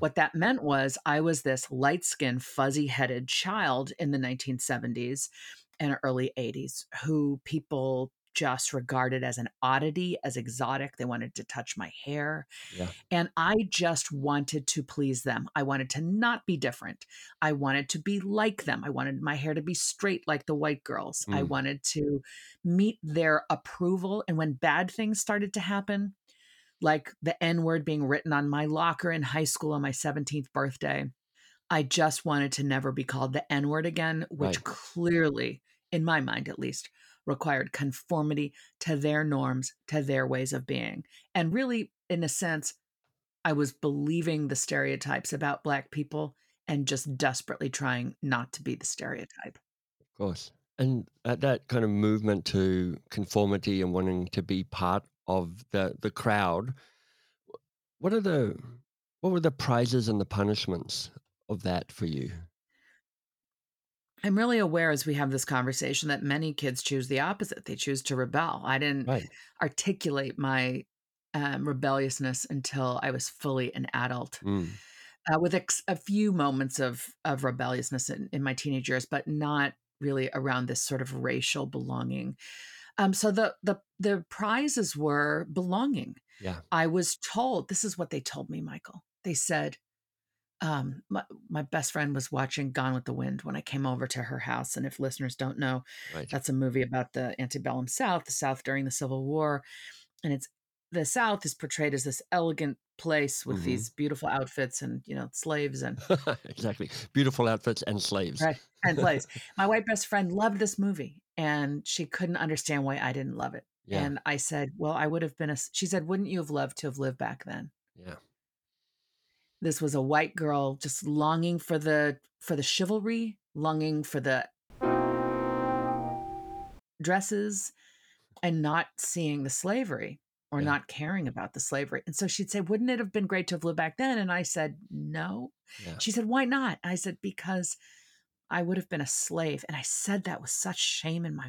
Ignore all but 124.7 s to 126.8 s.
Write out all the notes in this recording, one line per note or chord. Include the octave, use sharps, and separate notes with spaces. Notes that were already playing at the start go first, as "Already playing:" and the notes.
B2 A#3 C4 D#4 E4 F#4 G5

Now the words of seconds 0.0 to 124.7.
What that meant was I was this light skinned, fuzzy headed child in the 1970s and early 80s who people just regarded as an oddity, as exotic. They wanted to touch my hair. Yeah. And I just wanted to please them. I wanted to not be different. I wanted to be like them. I wanted my hair to be straight like the white girls. Mm. I wanted to meet their approval. And when bad things started to happen, like the N word being written on my locker in high school on my 17th birthday, I just wanted to never be called the N word again, which right. clearly, in my mind at least, required conformity to their norms, to their ways of being. And really, in a sense, I was believing the stereotypes about Black people and just desperately trying not to be the stereotype. Of course. And at that kind of movement to conformity and wanting to be part of the the crowd. What are the what were the prizes and the punishments of that for you? I'm really aware as we have this conversation that many kids choose the opposite. They choose to rebel. I didn't Right. articulate my um, rebelliousness until I was fully an adult, Mm. uh, with ex- a few moments of of rebelliousness in, in my teenage years, but not really around this sort of racial belonging. Um, so the the the prizes were belonging. Yeah. I was told this is what they told me, Michael. They said, um, my, my best friend was watching Gone with the Wind when I came over to her house. And if listeners don't know, Right. that's a movie about the antebellum South, the South during the Civil War. And it's the South is portrayed as this elegant place with Mhm. these beautiful outfits and, you know, slaves and exactly. Beautiful outfits and slaves. Right. and slaves. My white best friend loved this movie and she couldn't understand why I didn't love it. Yeah. And I said, Well, I would have been a, she said, Wouldn't you have loved to have lived back then? yeah. This was a white girl just longing for the for the chivalry longing for the